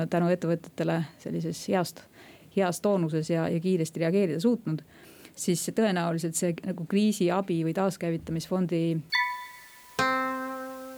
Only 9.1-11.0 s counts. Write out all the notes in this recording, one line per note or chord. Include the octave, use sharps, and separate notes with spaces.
B5 A6 C#7
C4